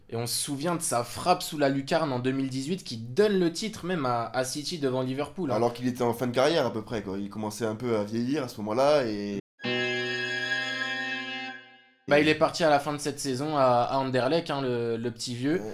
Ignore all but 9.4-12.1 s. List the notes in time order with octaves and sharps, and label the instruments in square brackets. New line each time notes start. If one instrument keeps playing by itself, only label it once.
[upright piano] B2 [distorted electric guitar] C4 [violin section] G#6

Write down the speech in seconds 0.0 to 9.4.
Et on se souvient de sa frappe sous la lucarne en 2018 qui donne le titre même à, à City devant Liverpool. hein. Alors qu'il était en fin de carrière à peu près, quoi. Il commençait un peu à vieillir à ce moment-là, et.